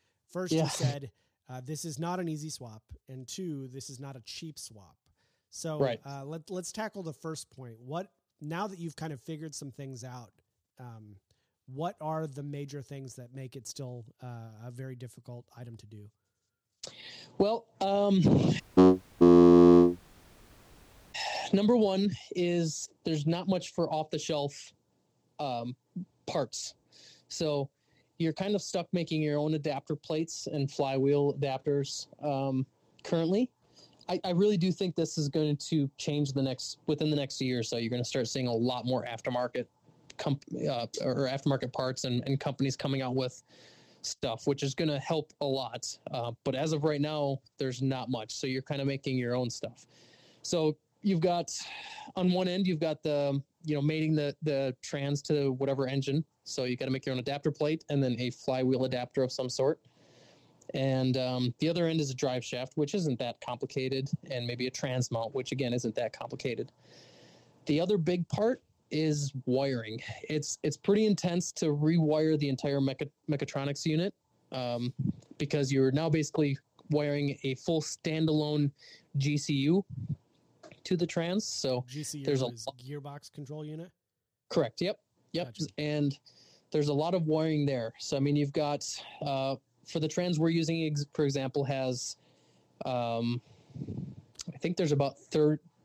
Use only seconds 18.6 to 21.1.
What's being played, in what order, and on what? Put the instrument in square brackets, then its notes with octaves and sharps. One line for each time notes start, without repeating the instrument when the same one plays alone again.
[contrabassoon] F#2
F2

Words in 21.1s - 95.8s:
number one is there's not much for off the shelf um, parts. So you're kind of stuck making your own adapter plates and flywheel adapters um, currently. I, I, really do think this is going to change the next within the next year or so. You're going to start seeing a lot more aftermarket comp, uh, or aftermarket parts and, and companies coming out with stuff, which is going to help a lot. Uh, but as of right now, there's not much. So you're kind of making your own stuff. So you've got on one end, you've got the you know mating the the trans to whatever engine. So you got to make your own adapter plate and then a flywheel adapter of some sort. And um, the other end is a drive shaft, which isn't that complicated, and maybe a trans mount, which again isn't that complicated. The other big part is wiring. It's it's pretty intense to rewire the entire mecha, mechatronics unit um, because you're now basically wiring a full standalone GCU to the trans. So GCU there's a gearbox control unit. Correct. Yep. Yep. Gotcha. And there's a lot of wiring there. So I mean, you've got uh, for the trans we're using, for example, has um, I think there's about 30,